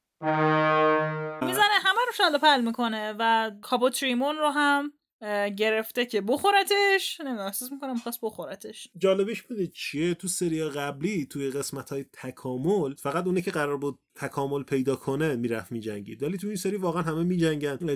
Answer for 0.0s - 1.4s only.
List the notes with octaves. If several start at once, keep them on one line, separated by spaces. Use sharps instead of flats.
D#3